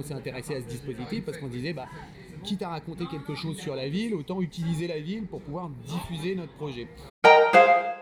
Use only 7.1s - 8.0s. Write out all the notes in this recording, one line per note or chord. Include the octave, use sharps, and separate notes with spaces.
A#4 D#5 G5 A#5
G#4 C5 F5